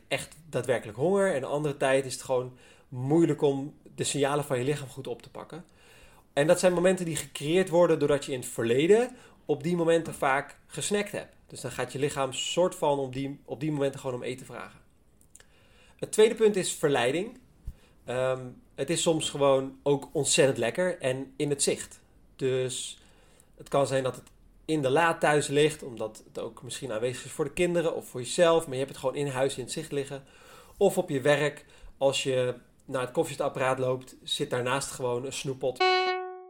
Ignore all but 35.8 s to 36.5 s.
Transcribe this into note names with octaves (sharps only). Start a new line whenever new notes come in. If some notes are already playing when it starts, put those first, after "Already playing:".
Already playing: F#4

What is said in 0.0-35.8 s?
echt daadwerkelijk honger. En de andere tijd is het gewoon moeilijk om de signalen van je lichaam goed op te pakken. En dat zijn momenten die gecreëerd worden doordat je in het verleden op die momenten vaak gesnackt hebt. Dus dan gaat je lichaam soort van op die, op die momenten gewoon om eten vragen. Het tweede punt is verleiding. Ehm, het is soms gewoon ook ontzettend lekker en in het zicht. Dus het kan zijn dat het in de la thuis ligt, omdat het ook misschien aanwezig is voor de kinderen of voor jezelf, maar je hebt het gewoon in huis in het zicht liggen. Of op je werk, als je naar het koffiezetapparaat loopt, zit daarnaast gewoon een snoeppot